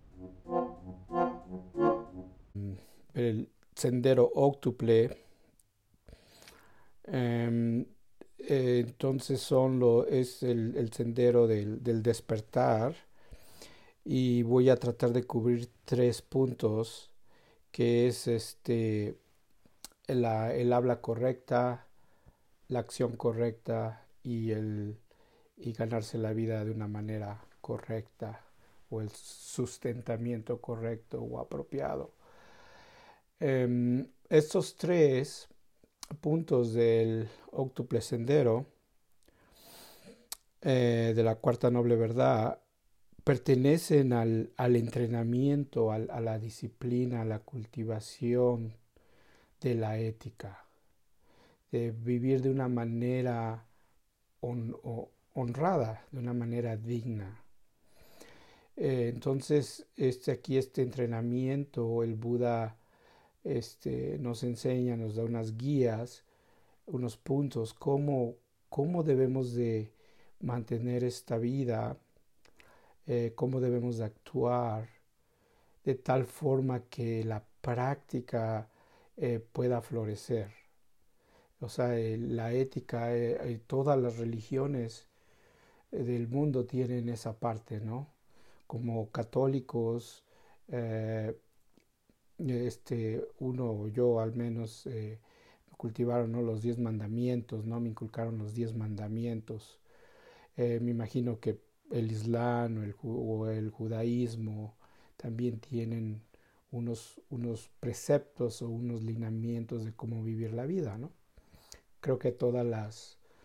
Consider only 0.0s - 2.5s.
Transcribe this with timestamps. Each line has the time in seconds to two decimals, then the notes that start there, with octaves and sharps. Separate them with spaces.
0.14 F#2
0.47 F3 B3 F4
0.79 F#2
1.11 F3 B3 F4
1.44 F#2
1.76 D#3 A#3 C#4 F4
2.09 F#2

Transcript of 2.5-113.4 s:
el sendero octuple Em, eh, entonces son lo, es el, sendero del, del, despertar y voy a tratar de cubrir tres puntos que es este la, el habla correcta, la acción correcta y el y ganarse la vida de una manera correcta o el sustentamiento correcto o apropiado. Eh, estos tres puntos del octuple sendero eh, de la cuarta noble verdad pertenecen al, al entrenamiento, al, a la disciplina, a la cultivación de la ética, de vivir de una manera honrada, de una manera digna. Eh, entonces, este aquí, este entrenamiento, el Buda este, nos enseña, nos da unas guías, unos puntos, cómo, cómo debemos de mantener esta vida, eh, cómo debemos de actuar, de tal forma que la práctica eh, pueda florecer. O sea, eh, la ética, todas las religiones del mundo tienen esa parte, ¿no? Como católicos, este, uno, yo al menos, eh, cultivaron ¿no? los diez mandamientos, ¿no? Me inculcaron los diez mandamientos. Eh, me imagino que el Islam o el, o el, judaísmo también tienen unos, unos preceptos o unos lineamientos de cómo vivir la vida, ¿no? Creo que todas las,